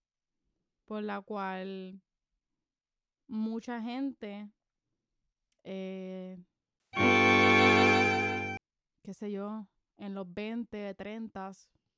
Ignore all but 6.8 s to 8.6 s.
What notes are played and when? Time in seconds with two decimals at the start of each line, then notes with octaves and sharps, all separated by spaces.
6.97 G2 B3 F4 A4 G5 C#6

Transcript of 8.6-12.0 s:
qué sé yo, en los 20, 30,